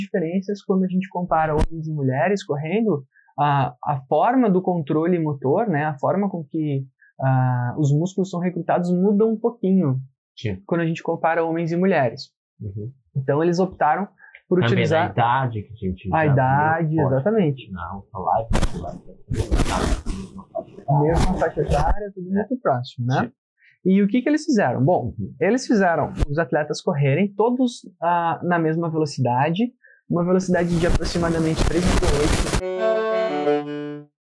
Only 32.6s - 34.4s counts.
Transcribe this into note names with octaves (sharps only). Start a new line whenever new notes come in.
F#3
A3
A3
F#3
D3
D3
D3